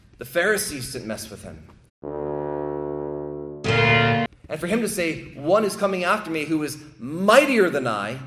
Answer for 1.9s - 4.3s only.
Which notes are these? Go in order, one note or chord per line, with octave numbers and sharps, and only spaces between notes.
D2
D2 A#2 C#3 A#3 F4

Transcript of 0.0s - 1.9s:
The Pharisees didn't mess with him.